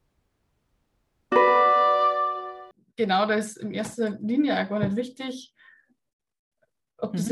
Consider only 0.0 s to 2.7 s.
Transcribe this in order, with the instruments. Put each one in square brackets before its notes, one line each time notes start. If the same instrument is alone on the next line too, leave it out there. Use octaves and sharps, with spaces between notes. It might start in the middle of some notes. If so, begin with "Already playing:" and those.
[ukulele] F#4 B4 [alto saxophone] D5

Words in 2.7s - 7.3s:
genau das ist in erster Linie auch gar nicht wichtig, ob das mhm.